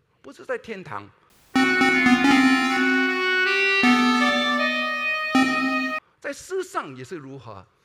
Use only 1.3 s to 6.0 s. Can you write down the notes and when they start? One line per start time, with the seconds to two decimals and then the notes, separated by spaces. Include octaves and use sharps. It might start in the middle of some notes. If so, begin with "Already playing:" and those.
1.55 C4 F#4
1.81 C4
1.94 F4
2.06 B3
2.24 C#4
2.31 C4 F4
2.69 F#4
3.07 F#4
3.45 G4
3.83 B3 A4
4.21 D5
4.59 D#5
5.35 C4